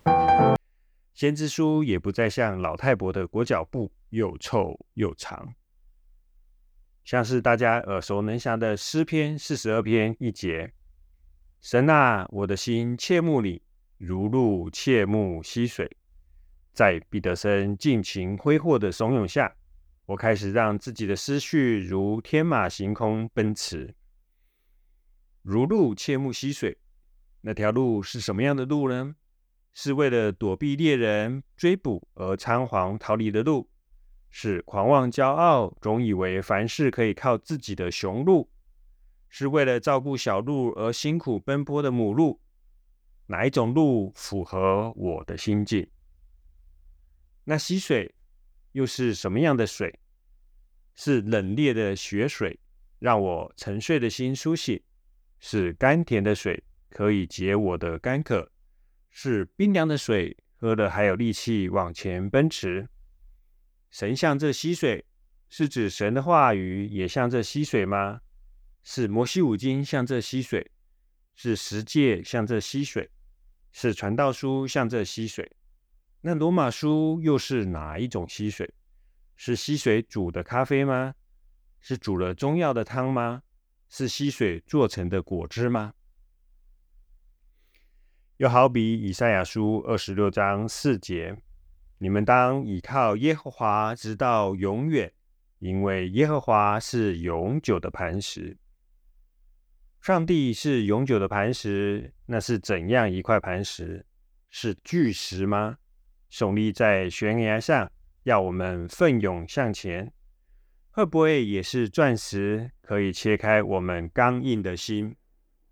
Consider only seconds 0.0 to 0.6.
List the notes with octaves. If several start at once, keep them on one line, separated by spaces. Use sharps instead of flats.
E2 G5
G5
C3 E3 A3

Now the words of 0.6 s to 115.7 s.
先知书也不再像老太婆的裹脚布，又臭又长，像是大家耳熟能详的诗篇四十二篇一节。神啊，我的心切慕你，如鹿切慕溪水。在彼得森尽情挥霍的怂恿下，我开始让自己的思绪如天马行空奔驰。如鹿切慕溪水，那条路是什么样的路呢？是为了躲避猎人追捕而仓皇逃离的路？是狂妄骄傲，总以为凡事可以靠自己的雄鹿？是为了照顾小鹿而辛苦奔波的母鹿，哪一种鹿符合我的心境？那溪水又是什么样的水？是冷冽的雪水，让我沉睡的心苏醒；是甘甜的水，可以解我的干渴；是冰凉的水，喝了还有力气往前奔驰。神像这溪水，是指神的话语也像这溪水吗？是摩西五经像这溪水，是十诫像这溪水，是传道书像这溪水。那罗马书又是哪一种溪水？是溪水煮的咖啡吗？是煮了中药的汤吗？是溪水做成的果汁吗？又好比以赛亚书二十六章四节：你们当倚靠耶和华，直到永远，因为耶和华是永久的磐石。上帝是永久的磐石，那是怎样一块磐石？是巨石吗？耸立在悬崖上，要我们奋勇向前？会不会也是钻石，可以切开我们刚硬的心？